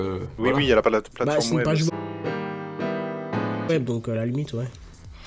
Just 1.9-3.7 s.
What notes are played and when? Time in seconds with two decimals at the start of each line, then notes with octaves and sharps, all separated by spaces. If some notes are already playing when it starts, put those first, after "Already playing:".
Already playing: G#2 E3 G3
2.24 D#3 G3 A#3
2.79 D#3 G3 B3 E4
3.33 A2 F3 G#3 B3 D4